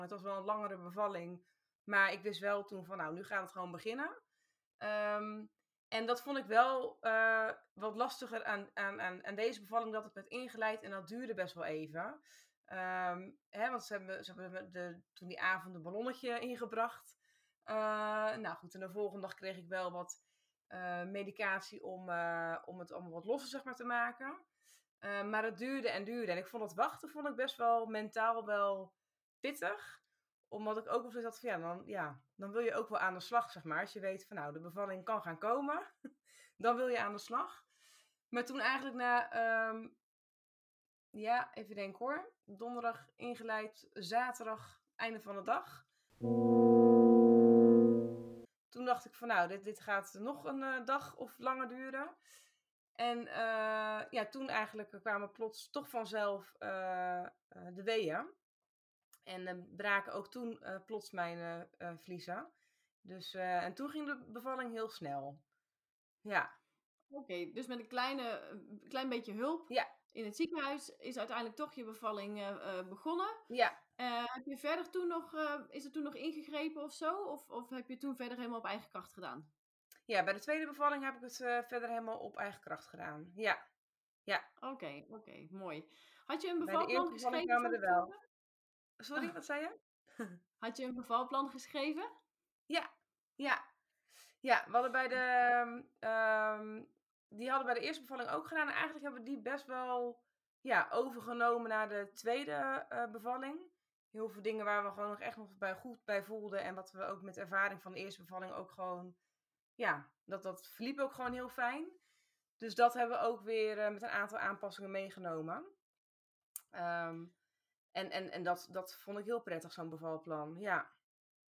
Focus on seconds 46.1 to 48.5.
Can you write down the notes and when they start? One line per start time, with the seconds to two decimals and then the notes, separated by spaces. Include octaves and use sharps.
46.22 A#2 B3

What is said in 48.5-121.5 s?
Toen dacht ik van nou, dit, dit gaat nog een dag of langer duren. En uh, ja, toen eigenlijk kwamen plots toch vanzelf uh, de weeën. En braken ook toen plots mijn vliezen. Dus, en toen ging de bevalling heel snel. Ja. Oké, dus met een kleine, klein beetje hulp ja. in het ziekenhuis is uiteindelijk toch je bevalling begonnen. Ja. heb je verder toen nog, is er toen nog ingegrepen of zo? Of, of heb je toen verder helemaal op eigen kracht gedaan? Ja, bij de tweede bevalling heb ik het verder helemaal op eigen kracht gedaan. Ja. Ja. Oké, oké, mooi. Had je een bevalplan geschreven? De er wel. Sorry, wat zei je? Had je een bevalplan geschreven? Ja, ja. Ja, we hadden bij de. Um, die hadden bij de eerste bevalling ook gedaan. En eigenlijk hebben we die best wel ja, overgenomen naar de tweede uh, bevalling. Heel veel dingen waar we gewoon nog echt nog bij goed bij voelden. En wat we ook met ervaring van de eerste bevalling ook gewoon. Ja, dat, dat verliep ook gewoon heel fijn. Dus dat hebben we ook weer uh, met een aantal aanpassingen meegenomen. Um, en en, en dat, dat vond ik heel prettig, zo'n bevalplan. Ja.